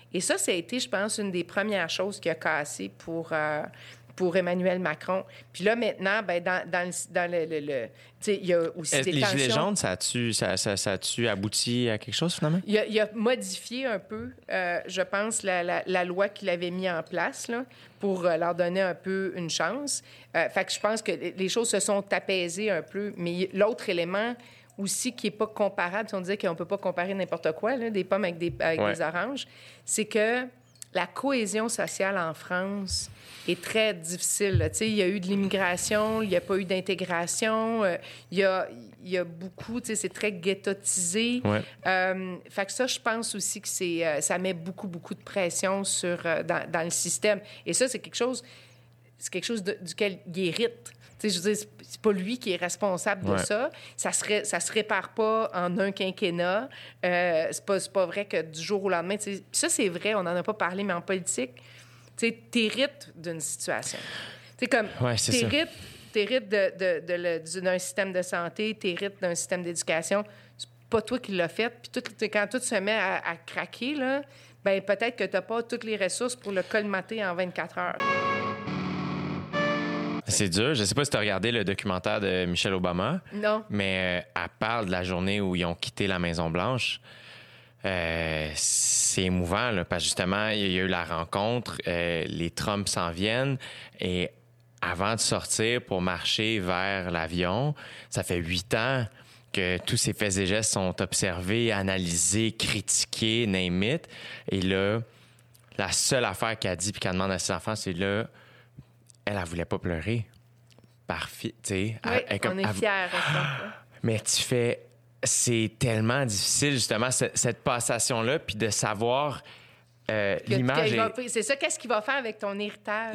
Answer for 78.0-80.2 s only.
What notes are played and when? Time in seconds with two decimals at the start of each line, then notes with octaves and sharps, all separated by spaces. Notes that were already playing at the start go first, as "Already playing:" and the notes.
Already playing: G#2 G#3 B3 F#4 A4 C#5
78.66 F#2 D3 F#3
79.53 F3 A3 D4 D5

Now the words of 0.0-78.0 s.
Et ça, ça a été, je pense, une des premières choses qui a cassé pour, euh, pour Emmanuel Macron. Puis là, maintenant, ben, dans, dans le... Dans le, il y a aussi Est-ce- des Les Gilets tensions. jaunes, ça a-tu ça, ça, ça abouti à quelque chose finalement? Il a, il a modifié un peu, euh, je pense, la, la- la loi qu'il avait mis en place là, pour euh, leur donner un peu une chance. Euh, fait que je pense que les choses se sont apaisées un peu. Mais l'autre élément aussi qui n'est pas comparable, si on disait qu'on ne peut pas comparer n'importe quoi, là, des pommes avec des, avec Ouais. des oranges, c'est que la cohésion sociale en France est très difficile. là. Tu sais, il y a eu de l'immigration, il n'y a pas eu d'intégration, euh, il y, a, y a beaucoup, tu sais, c'est très ghettotisé. Ouais. Euh, fait que ça, je pense aussi que c'est, euh, ça met beaucoup, beaucoup de pression sur, dans, dans le système. Et ça, c'est quelque chose, c'est quelque chose de- duquel il hérite. Tu sais, je veux dire, c'est- pas lui qui est responsable de ça. Ça se, ça se répare pas en un quinquennat. Euh, c'est pas, pas vrai que du jour au lendemain. tu sais. Puis ça, c'est vrai, on n'en a pas parlé, mais en politique, tu sais, t'hérites d'une situation. Tu sais, comme, Ouais, t'hérites de, de, de d'un système de santé, t'hérites d'un système d'éducation. C'est pas toi qui l'as fait. Puis tout, quand tout se met à, à craquer, là, ben peut-être que t'as pas toutes les ressources pour le colmater en 24 heures.